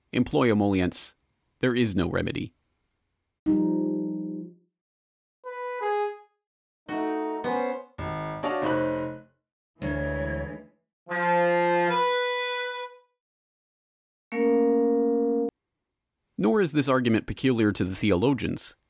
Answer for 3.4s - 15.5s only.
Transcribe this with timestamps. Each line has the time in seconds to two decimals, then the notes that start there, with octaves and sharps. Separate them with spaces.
3.46 F3 G3 D#4
5.45 B4
5.81 G#4
6.89 A3 D#4 F#4
7.44 B3 C#4 C5
7.98 G#1
8.43 D4 F#4 C#5 D#5 F5 A5
8.62 F1 D#4 C5 C#5 B5 F#6
9.82 D2 E3 G#3 C#5
11.10 F3
11.90 B4
14.32 A3 A#3 C#4 A#4 F5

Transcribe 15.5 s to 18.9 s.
Nor is this argument peculiar to the theologians.